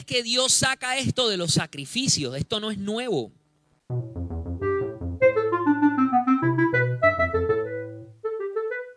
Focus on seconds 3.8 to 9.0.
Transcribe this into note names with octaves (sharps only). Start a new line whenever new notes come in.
B2
A2
F2
E2
F2
G2 G4
A2
F2
A2 C5
A4
F4
D4
D4
C4
B3
C4
C3 E4
E4
B2 B4
G2 E5
F2 E5
F2 A4
A2 A4
B4
A4
G4
A4
B4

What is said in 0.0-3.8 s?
que Dios saca esto de los sacrificios. Esto no es nuevo.